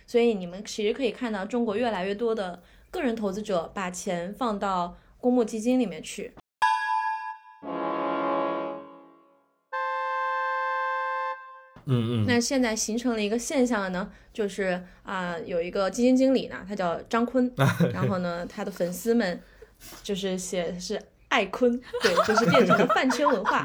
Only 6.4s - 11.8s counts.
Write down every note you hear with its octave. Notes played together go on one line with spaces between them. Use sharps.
A5 B5 G#6
F#2 E3 F3 G#3 C#4
C5 A5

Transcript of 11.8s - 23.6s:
嗯嗯那现在形成了一个现象呢，就是啊、有一个基金经理呢，他叫张坤，然后呢，他的粉丝们就是写是爱坤，对，就是变成了饭圈文化。